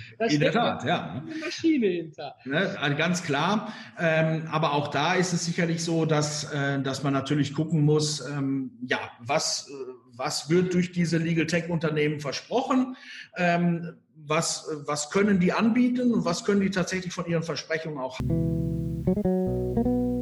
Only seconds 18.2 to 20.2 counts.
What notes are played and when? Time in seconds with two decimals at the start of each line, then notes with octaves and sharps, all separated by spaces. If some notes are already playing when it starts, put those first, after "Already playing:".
Already playing: C#2 B2
18.30 E3
19.07 F#3
19.16 G#3
19.25 F#3
19.47 B1 B2
19.77 A#3
19.85 B3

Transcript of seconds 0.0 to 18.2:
Da in der Tat, ja. Eine Maschine hinter. Ne, also ganz klar. Ähm, aber auch da ist es sicherlich so, dass, äh, dass man natürlich gucken muss, ähm, ja, was, äh, was wird durch diese Legal Tech Unternehmen versprochen? Ähm, was, was können die anbieten und was können die tatsächlich von ihren Versprechungen auch